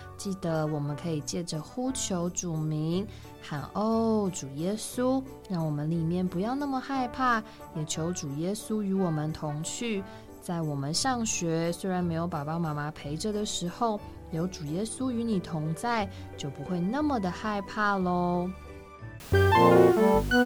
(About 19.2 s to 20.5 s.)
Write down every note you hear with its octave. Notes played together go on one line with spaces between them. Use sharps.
F#2 G4 G6
F2 A#2 A5 C6
F4 F#4
G3 A3 A4
G1
B3 F#6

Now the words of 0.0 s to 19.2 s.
记得我们可以借着呼求主名，喊哦主耶稣，让我们里面不要那么害怕，也求主耶稣与我们同去。在我们上学，虽然没有爸爸妈妈陪着的时候，有主耶稣与你同在，就不会那么的害怕喽。